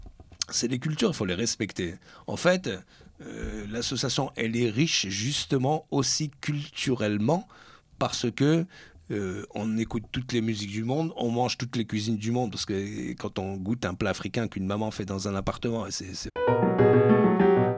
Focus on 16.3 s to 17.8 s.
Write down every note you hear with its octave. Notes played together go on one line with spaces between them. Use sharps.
B4
B2 A#4
F#3
B2 G#4
B2
A3
F#3
F#3 G4
B2